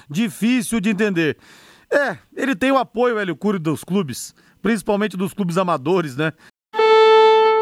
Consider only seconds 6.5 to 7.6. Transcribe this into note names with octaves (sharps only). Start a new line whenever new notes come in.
A4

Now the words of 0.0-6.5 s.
Difícil de entender. É, ele tem o apoio, Hélio Cury, dos clubes principalmente dos clubes amadores, né?